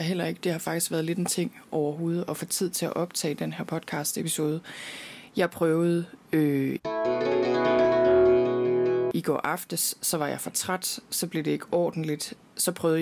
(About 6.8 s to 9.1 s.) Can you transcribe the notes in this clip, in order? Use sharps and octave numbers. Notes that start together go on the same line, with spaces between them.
A3 E4
B2
C#4 A4
G#4
B2 F#4
E4
A3 D#4
E4
B2
F#4
C#4
B2
G#3
E3
B3 E4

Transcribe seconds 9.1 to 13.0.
i går aftes, så var jeg for træt, så blev det ikke ordentligt. Så prøvede